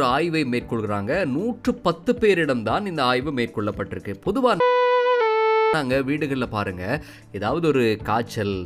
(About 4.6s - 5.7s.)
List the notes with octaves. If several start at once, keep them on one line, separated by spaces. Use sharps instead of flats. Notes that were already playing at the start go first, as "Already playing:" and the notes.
Already playing: B4
A4